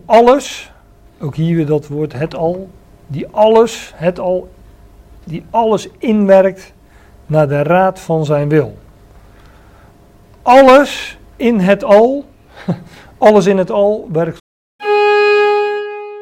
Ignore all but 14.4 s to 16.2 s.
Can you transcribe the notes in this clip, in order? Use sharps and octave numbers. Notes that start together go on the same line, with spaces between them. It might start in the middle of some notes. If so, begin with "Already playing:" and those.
G#4 G#5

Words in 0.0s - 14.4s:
alles, ook hier weer dat woord het al, die alles, het al die alles inwerkt naar de raad van zijn wil. Alles in het al, alles in het al werkt